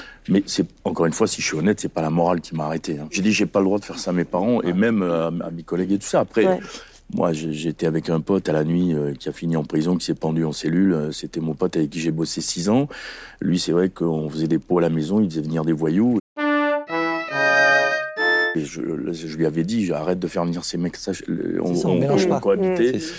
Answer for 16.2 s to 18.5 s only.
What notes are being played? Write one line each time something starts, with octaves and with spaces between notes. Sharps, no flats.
D4
E3 E5
C#3 D#5 G6
D#4 F4 A4 A6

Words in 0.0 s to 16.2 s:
Mais c'est encore une fois, si je suis honnête, c'est pas la morale qui m'a arrêté. hein. J'ai dit j'ai pas le droit de faire ça à mes parents et même à, à mes collègues et tout ça. Après. Ouais. Moi, j'étais avec un pote à la nuit euh, qui a fini en prison, qui s'est pendu en cellule. Euh, C'était mon pote avec qui j'ai bossé six ans. Lui, c'est vrai qu'on faisait des pots à la maison, il faisait venir des voyous,